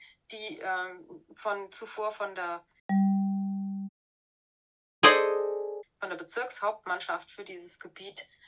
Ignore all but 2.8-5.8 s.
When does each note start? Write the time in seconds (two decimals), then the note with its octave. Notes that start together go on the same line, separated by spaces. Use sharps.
2.89 G3
5.03 G#4 A4 C5 D5 D#5 G#5